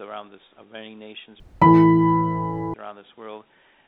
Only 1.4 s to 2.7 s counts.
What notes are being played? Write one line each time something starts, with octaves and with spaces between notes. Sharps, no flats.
A2 E3 B5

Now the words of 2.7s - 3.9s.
around this world